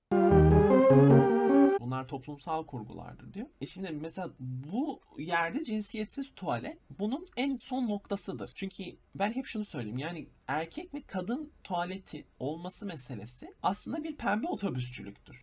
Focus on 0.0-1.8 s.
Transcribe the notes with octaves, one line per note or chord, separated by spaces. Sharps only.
G3 F4
D#2 G4
G3 G#4
C4 C5
C#3 G#4
A#3 G4
A#3
C#4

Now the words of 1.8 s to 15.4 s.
Bunlar toplumsal kurgulardır diyor. E şimdi mesela bu yerde cinsiyetsiz tuvalet bunun en son noktasıdır. Çünkü ben hep şunu söyleyeyim yani erkek ve kadın tuvaleti olması meselesi aslında bir pembe otobüsçülüktür.